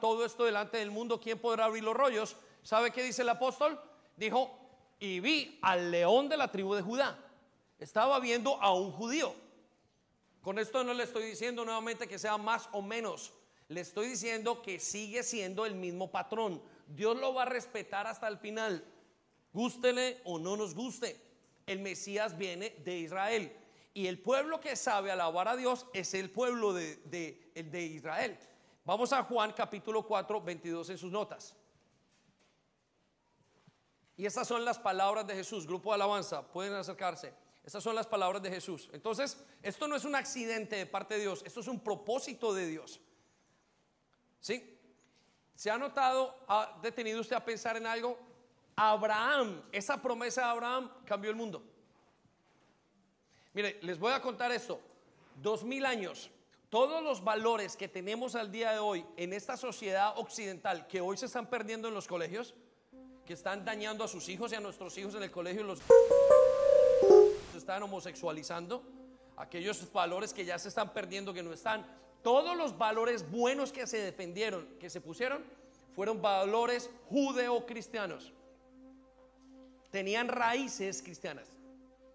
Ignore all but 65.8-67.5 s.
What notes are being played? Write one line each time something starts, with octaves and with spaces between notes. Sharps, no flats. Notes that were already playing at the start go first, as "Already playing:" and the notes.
A#4 C5
B4 C#5
C5 D5
G4
F#4 G#4